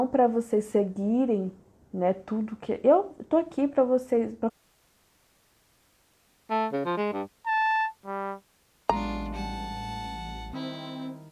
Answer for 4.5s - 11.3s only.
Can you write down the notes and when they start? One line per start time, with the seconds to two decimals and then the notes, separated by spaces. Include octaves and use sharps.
6.50 A3
6.73 C#3
6.85 F3
6.97 G#3
7.13 G2
7.46 A5
8.06 G3
8.89 A1 F#3 G#3 B3 D4 F4 A#5
9.35 G3 F#5 A5
10.53 D#3 C4 E4 B5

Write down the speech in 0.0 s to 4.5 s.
para vocês seguirem né? Tudo que eu tô aqui para vocês, para